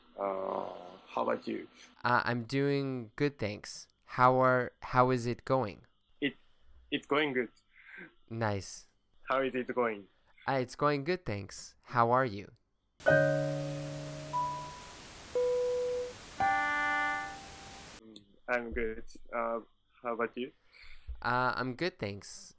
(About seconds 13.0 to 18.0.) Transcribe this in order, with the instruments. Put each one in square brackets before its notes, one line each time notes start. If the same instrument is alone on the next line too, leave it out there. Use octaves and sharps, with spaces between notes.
[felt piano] D3 D#5 F#6 [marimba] C#5 G6
[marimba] B5
[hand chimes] B4
[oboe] D4 [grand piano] G5